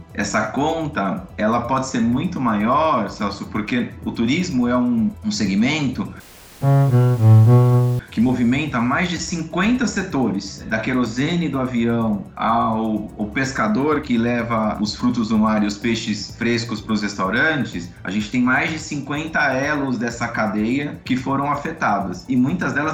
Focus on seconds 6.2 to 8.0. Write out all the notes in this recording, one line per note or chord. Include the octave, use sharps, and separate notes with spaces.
C#3
B2
A2
B2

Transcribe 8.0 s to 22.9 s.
que movimenta mais de 50 setores, da querosene do avião ao o pescador que leva os frutos do mar e os peixes frescos para os restaurantes. A gente tem mais de 50 elos dessa cadeia que foram afetadas e muitas delas